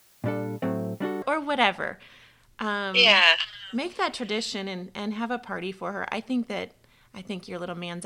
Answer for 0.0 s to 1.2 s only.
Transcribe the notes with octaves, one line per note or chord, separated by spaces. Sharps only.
A#2 G3 D4 A4
A2 F#3 A3 C4
G3 D4 F#4 A4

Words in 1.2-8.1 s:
or whatever um, yeah make that tradition and and have a party for her i think that i think your little man's